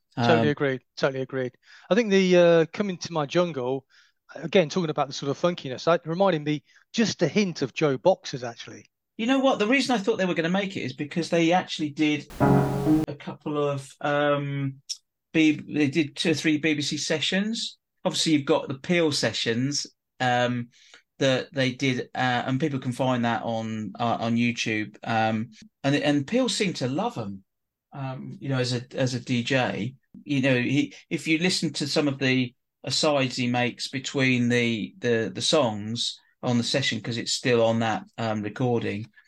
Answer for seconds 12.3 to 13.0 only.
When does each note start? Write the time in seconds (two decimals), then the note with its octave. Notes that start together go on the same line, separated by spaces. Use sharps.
12.40 C#2 C#3 F#3
12.86 D#3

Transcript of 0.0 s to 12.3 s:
Totally Um, agreed. Totally agreed. I think the uh, coming to my jungle again, talking about the sort of funkiness, that reminded me just a hint of JoBoxers actually. You know what? The reason I thought they were going to make it is because they actually did